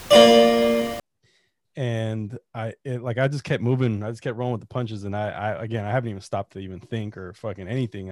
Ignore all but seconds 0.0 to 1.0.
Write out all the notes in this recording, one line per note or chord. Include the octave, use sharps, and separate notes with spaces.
A#3 F4 D5